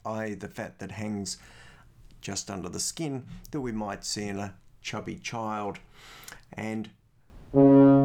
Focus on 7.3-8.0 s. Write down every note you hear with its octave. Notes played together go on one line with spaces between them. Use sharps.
C#3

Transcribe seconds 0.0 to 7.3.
i.e., the fat that hangs just under the skin that we might see in a chubby child. And